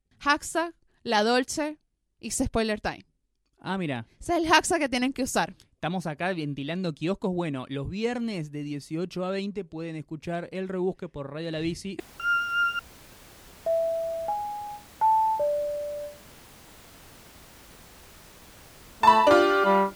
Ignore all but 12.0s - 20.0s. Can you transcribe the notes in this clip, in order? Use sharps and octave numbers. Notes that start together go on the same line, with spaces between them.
F6
E5
G#5
A5
D5
A3 A5 B5
D4 F4 G4
G3